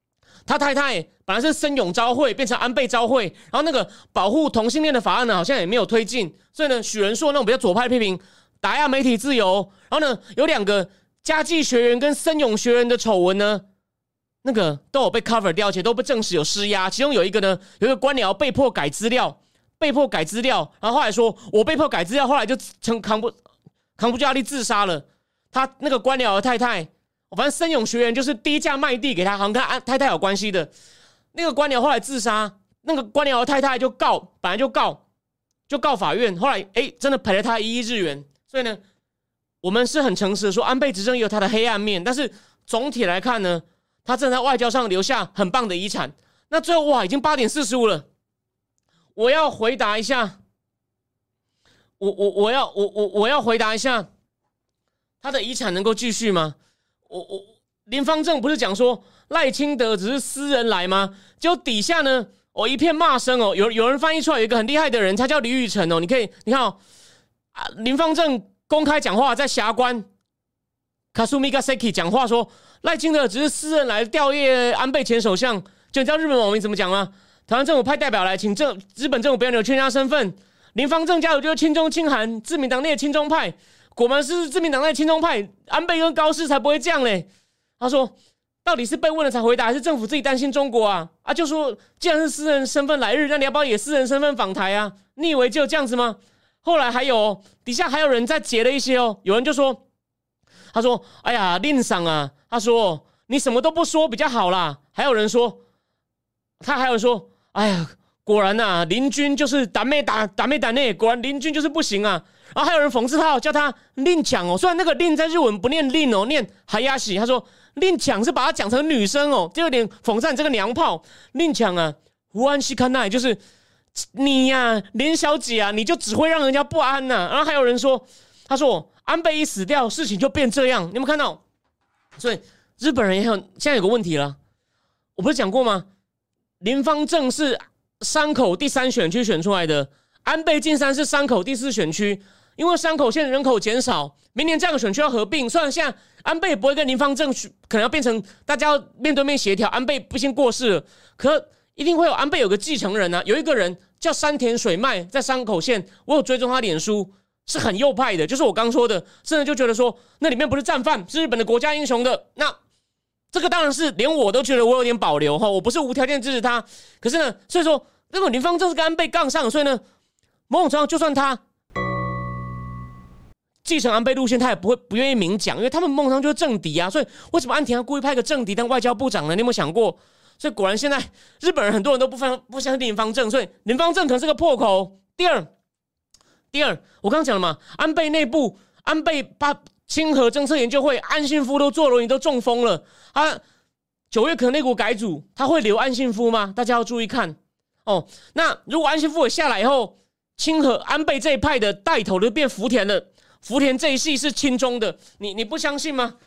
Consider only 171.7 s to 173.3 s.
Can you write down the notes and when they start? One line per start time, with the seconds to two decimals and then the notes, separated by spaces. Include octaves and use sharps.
171.76 B1 C#6 D6 B6